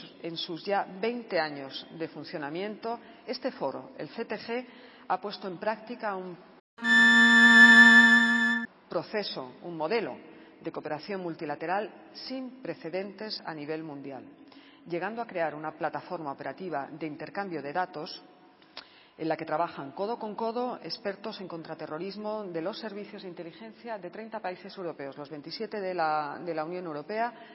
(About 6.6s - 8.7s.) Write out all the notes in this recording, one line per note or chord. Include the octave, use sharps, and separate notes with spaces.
A#3 A6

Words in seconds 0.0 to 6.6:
en sus ya 20 años de funcionamiento, este foro, el CTG, ha puesto en práctica un